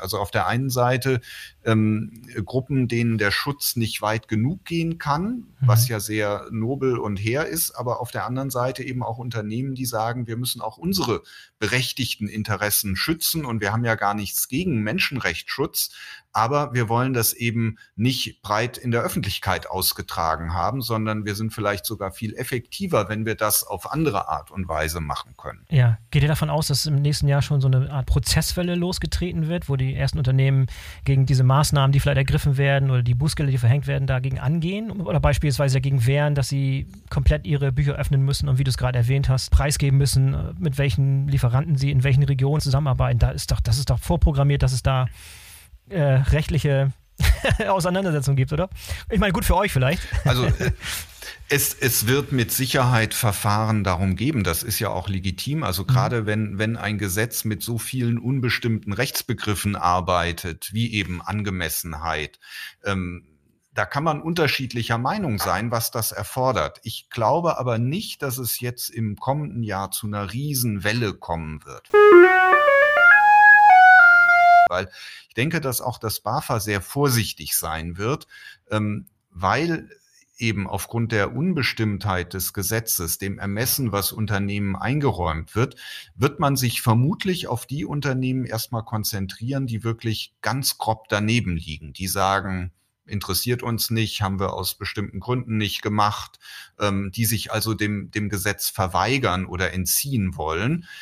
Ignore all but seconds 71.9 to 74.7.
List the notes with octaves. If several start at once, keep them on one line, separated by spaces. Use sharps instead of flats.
G#4
F4
F#4
D5
C#5
D5
F5
G#5
F#5
F5
F5